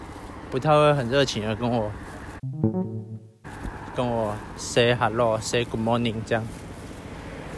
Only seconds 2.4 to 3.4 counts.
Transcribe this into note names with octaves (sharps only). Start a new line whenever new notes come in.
C3
D#3
A2
F#3
A2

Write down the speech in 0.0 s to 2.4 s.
不太会很热情的跟我。